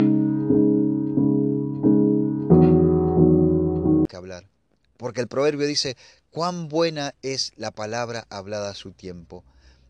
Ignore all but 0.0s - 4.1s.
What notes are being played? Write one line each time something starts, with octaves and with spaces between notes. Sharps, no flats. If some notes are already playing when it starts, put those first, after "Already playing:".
Already playing: C#3 G#3 D#4
C#3 G#3 D#4
C#3 G#3 D#4
C#3 G#3 D#4
E2 D#3 F#3
E2 D#3 F#3
D#3 F#3